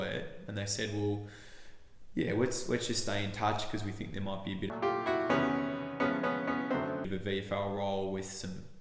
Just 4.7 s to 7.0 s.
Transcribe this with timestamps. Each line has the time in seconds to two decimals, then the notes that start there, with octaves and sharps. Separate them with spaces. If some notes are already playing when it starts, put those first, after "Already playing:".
Already playing: A#2 F#3 A3
4.82 F4 G4
5.06 E4 F#4
5.30 E2 C3 D#3 B3 C#4
6.00 A2 F3 G#3 B3 C#4
6.23 B3 C#4
6.47 B3 C#4
6.70 F#2 D3 F#3 A3 C4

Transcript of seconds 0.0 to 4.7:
it." And they said, "Well." Yeah, let's let's just stay in touch because we think there might be a bit